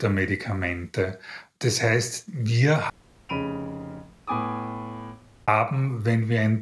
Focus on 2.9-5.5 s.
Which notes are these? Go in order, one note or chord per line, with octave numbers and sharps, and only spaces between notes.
F1 C#3 B5 D7 D#7 F7
A2 B3 G#5 D6 D#6